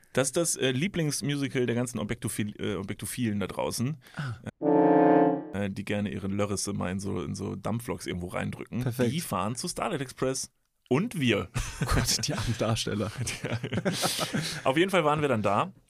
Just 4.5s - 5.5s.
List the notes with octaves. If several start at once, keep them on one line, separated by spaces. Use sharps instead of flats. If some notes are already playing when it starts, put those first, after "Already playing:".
D3 D#3 F3 C#4 D#4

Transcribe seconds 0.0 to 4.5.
Das ist das äh, Lieblingsmusical der ganzen Objektophil äh, Objektophilen da draußen, Ah.